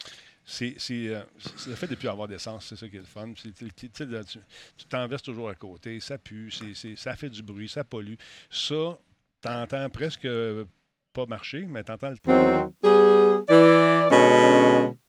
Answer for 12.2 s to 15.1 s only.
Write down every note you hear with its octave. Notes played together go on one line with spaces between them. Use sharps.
E2 D#3 F#3 C4
G3 B3 G#4
E3 D5
B2 D3 G#3 C#4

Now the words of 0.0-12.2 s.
c'est euh, le fait de ne plus avoir d'essence, c'est ça qui est le fun. tu t'en toujours à côté, ça pue, ça fait du bruit, ça pollue. Ça, t'entends presque pas marcher, mais t'entends.